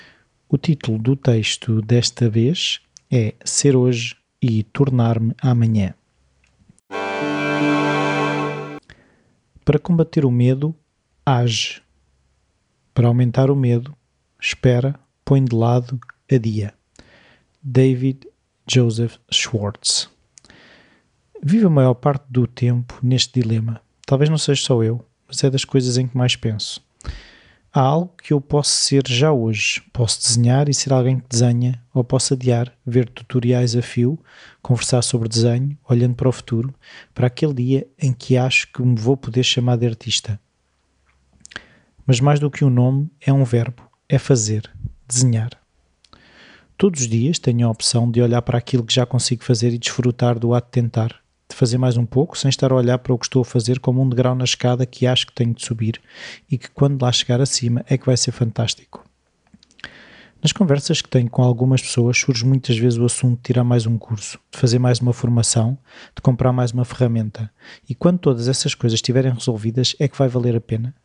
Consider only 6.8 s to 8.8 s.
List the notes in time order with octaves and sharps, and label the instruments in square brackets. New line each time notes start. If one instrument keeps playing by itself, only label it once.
[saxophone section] G2 G3 A3
[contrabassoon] D3
D3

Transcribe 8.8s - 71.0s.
Para combater o medo, age. Para aumentar o medo, espera, põe de lado, adia. David Joseph Schwartz. Vivo a maior parte do tempo neste dilema. Talvez não seja só eu, mas é das coisas em que mais penso. Há algo que eu posso ser já hoje. Posso desenhar e ser alguém que desenha, ou posso adiar, ver tutoriais a fio, conversar sobre desenho, olhando para o futuro, para aquele dia em que acho que me vou poder chamar de artista. Mas mais do que um nome, é um verbo, é fazer, desenhar. Todos os dias tenho a opção de olhar para aquilo que já consigo fazer e desfrutar do ato de tentar, de fazer mais um pouco, sem estar a olhar para o que estou a fazer como um degrau na escada que acho que tenho de subir e que quando lá chegar acima é que vai ser fantástico. Nas conversas que tenho com algumas pessoas surge muitas vezes o assunto de tirar mais um curso, de fazer mais uma formação, de comprar mais uma ferramenta. E quando todas essas coisas estiverem resolvidas é que vai valer a pena.